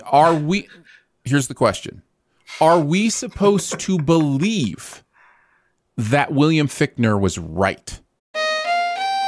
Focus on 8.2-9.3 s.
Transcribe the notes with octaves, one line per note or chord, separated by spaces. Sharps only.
D#5
F5
G5